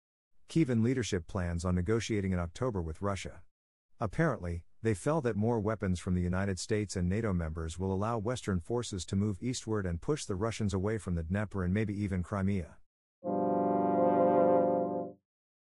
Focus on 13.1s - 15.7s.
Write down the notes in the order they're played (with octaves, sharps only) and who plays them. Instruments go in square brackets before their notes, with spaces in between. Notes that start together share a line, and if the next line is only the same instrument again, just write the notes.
[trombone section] G2 B2 F3 G3 C5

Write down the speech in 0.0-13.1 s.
Kievan leadership plans on negotiating in October with Russia. Apparently, they felt that more weapons from the United States and NATO members will allow Western forces to move eastward and push the Russians away from the Dnieper and maybe even Crimea.